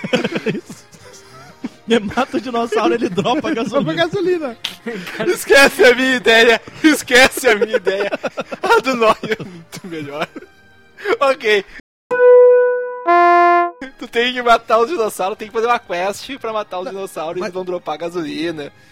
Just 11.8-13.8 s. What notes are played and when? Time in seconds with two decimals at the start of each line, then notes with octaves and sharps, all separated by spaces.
12.11 B4
13.07 F4